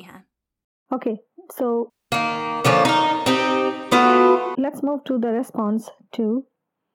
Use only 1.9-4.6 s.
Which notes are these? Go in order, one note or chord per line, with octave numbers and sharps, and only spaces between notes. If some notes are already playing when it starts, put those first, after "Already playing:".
D#3 A#3
D3 F3 A#3 C#4
D#4 A#4
C4 D#4 G4
A3 B3 F4 F#4